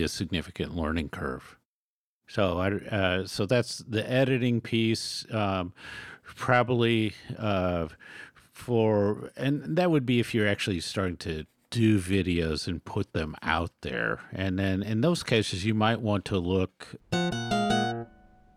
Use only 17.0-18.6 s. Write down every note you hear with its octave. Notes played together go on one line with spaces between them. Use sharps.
F3 F#5
A#2 F#5
G#3 F5
A#2 F#5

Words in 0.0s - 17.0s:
a significant learning curve. So I, uh, so that's the editing piece um, probably uh, for and that would be if you're actually starting to do videos and put them out there. And then in those cases you might want to look